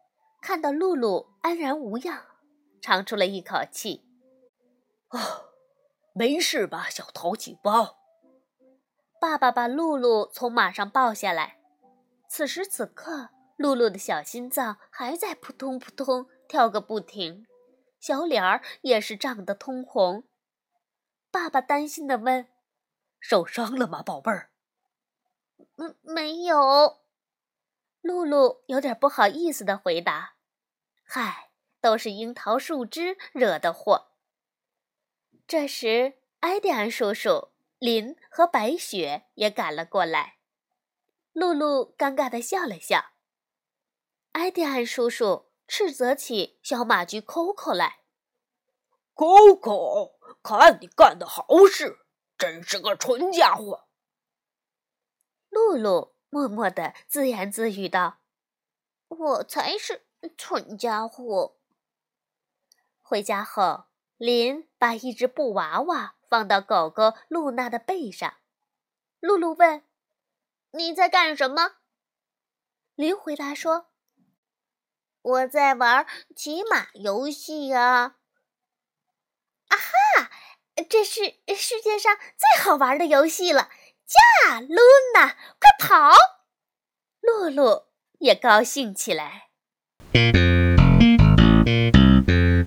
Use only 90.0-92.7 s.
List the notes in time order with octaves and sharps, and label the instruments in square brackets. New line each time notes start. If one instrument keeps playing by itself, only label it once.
[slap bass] A#2
F2
F1
A#3
G#1
A1
A#2
C2
F2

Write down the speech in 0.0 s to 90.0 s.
看到露露安然无恙，长出了一口气：“哦，没事吧，小淘气包？”爸爸把露露从马上抱下来，此时此刻，露露的小心脏还在扑通扑通跳个不停，小脸儿也是涨得通红。爸爸担心地问：“受伤了吗，宝贝儿？”“嗯，没有。”露露有点不好意思地回答：“嗨，都是樱桃树枝惹的祸。”这时，埃迪安叔叔。林和白雪也赶了过来，露露尴尬的笑了笑。埃迪安叔叔斥责起小马驹 Coco 来：“Coco，看你干的好事，真是个蠢家伙。”露露默默的自言自语道：“我才是蠢家伙。”回家后，林把一只布娃娃。放到狗狗露娜的背上，露露问：“你在干什么？”林回答说：“我在玩骑马游戏啊！”啊哈，这是世界上最好玩的游戏了！驾，露娜，快跑！露露也高兴起来。